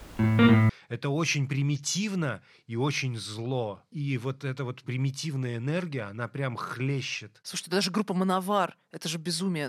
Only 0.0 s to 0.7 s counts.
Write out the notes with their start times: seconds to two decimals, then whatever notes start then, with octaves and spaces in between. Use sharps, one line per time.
0.19 A2
0.39 A#3
0.49 A2